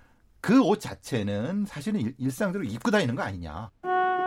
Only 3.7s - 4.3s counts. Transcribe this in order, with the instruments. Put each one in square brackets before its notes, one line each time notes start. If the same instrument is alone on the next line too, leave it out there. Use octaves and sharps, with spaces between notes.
[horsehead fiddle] F#4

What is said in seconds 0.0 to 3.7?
그 옷 자체는 사실은 일- 일상적으로 입고 다니는 거 아니냐.